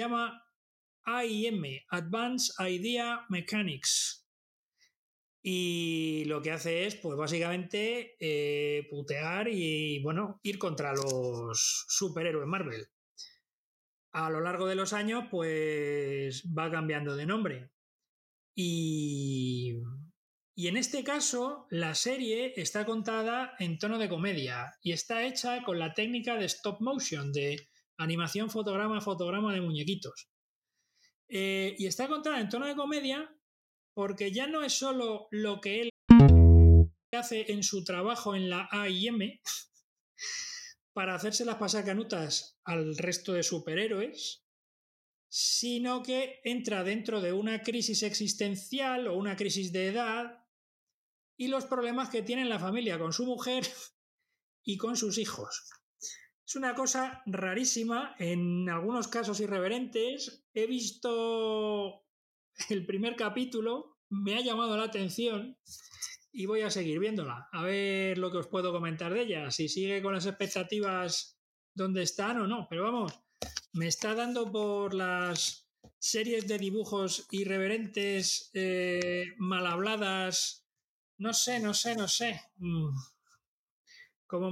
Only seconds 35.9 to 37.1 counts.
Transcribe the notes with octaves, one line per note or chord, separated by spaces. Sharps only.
A#3
C#3
E2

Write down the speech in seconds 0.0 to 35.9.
llama AIM, Advanced Idea Mechanics, y lo que hace es, pues básicamente, eh, putear y, bueno, ir contra los superhéroes Marvel. A lo largo de los años, pues va cambiando de nombre. Y, y en este caso, la serie está contada en tono de comedia y está hecha con la técnica de stop motion, de animación fotograma fotograma de muñequitos. Eh, y está contada en tono de comedia porque ya no es solo lo que él